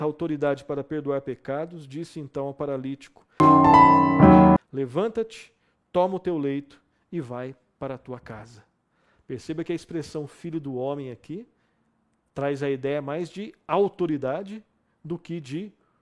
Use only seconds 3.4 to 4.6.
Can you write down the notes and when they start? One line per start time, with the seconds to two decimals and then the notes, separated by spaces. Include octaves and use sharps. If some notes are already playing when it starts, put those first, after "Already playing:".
Already playing: F#2 D#3 F#3 C6
3.64 A5
3.74 B5
4.19 D#2 D#3 F#3